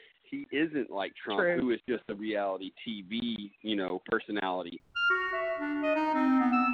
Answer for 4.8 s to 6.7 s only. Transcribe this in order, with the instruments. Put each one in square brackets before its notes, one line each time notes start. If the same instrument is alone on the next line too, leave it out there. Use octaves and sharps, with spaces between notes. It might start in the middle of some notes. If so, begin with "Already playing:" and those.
[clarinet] F6
F#4
E5
D4
D#5
D#4
C4
B3
E6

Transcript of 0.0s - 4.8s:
He isn't like Trump, True. who is just a reality TV, you know, personality.